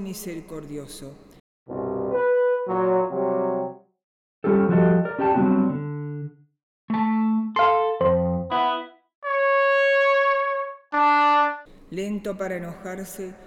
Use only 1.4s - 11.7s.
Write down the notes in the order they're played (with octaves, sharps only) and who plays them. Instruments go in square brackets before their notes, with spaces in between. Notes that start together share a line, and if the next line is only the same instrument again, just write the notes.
[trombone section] C2 G2 B2
B4
A#2 F#3
C3 F#3 G3
[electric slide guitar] G3 C#4 F4 G4 A4
F3 G3 F#4 G4 A4 D#5
A#4 D5
C#4 G4 D5 G5 A5
F#3 G3 B3 C4 D4 F#4
D3
A3 A5
[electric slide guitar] A4 [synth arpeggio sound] F5 C6
[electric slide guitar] F2 [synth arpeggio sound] C5
[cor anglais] B3 [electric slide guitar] E4
[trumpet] C#5
D4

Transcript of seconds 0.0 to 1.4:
y misericordioso,